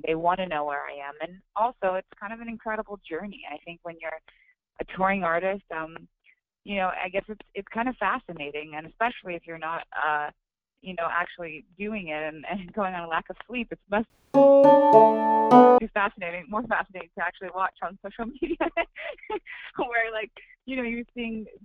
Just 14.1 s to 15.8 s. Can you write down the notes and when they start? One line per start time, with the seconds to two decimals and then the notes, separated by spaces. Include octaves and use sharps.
14.34 C#4
14.64 D4
14.93 A3
15.51 B3